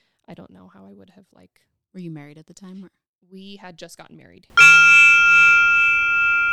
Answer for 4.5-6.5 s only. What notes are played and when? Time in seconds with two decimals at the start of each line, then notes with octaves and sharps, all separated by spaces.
4.57 F6 D7 E7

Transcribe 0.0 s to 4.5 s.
I don't know how I would have like. Were you married at the time? Or? We had just gotten married.